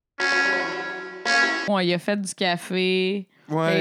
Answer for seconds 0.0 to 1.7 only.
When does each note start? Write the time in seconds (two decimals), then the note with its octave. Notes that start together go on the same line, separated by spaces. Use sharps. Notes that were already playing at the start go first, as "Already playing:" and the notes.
0.19 F#3 C#4
0.32 F#3
0.46 G3
0.53 F#3
0.60 E3
0.72 F#3
1.25 A#3 C#4
1.43 E4 G4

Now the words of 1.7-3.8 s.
On lui a fait du café. Ouais.